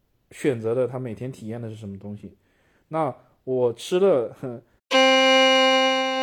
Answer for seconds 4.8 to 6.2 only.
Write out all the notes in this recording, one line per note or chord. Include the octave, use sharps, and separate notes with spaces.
C4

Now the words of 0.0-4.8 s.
选择的他每天体验的是什么东西。那我吃了。